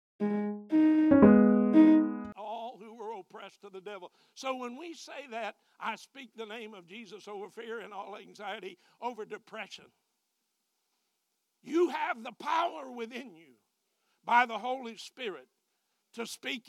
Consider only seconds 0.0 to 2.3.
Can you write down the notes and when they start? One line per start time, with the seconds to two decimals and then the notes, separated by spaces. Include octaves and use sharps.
0.21 G#3
0.72 D#4
1.11 C#4
1.22 G#3 B3
1.74 D#4